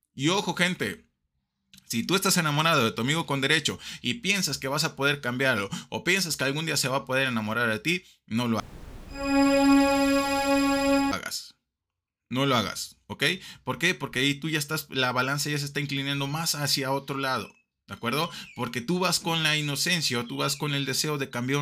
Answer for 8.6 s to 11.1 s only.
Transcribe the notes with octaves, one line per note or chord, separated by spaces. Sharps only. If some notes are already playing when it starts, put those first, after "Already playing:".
C#4 D#7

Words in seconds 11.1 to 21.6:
hagas. No lo hagas, ¿ok? ¿Por qué? Porque ahí tú ya estás, la balanza ya se está inclinando más hacia otro lado. ¿De acuerdo? Porque tú vas con la inocencia o tú vas con el deseo de cambiar a